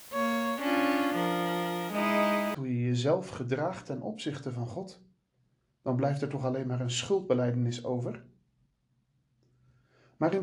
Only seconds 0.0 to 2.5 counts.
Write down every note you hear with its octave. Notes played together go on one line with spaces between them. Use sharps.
A#3 C#5
C#4 D4 F4
F3 A#4
G#3 D#4 E4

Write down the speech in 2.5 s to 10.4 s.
hoe je jezelf gedraagt ten opzichte van God, dan blijft er toch alleen maar een schuldbeleidenis over. Maar in